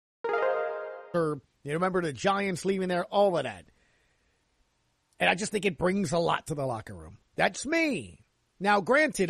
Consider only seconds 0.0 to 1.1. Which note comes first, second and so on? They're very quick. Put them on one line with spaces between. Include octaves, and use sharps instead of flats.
A#4 G#4 F5 D#5 C5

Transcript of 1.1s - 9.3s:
or you remember the Giants leaving there, all of that. And I just think it brings a lot to the locker room. That's me. Now, granted,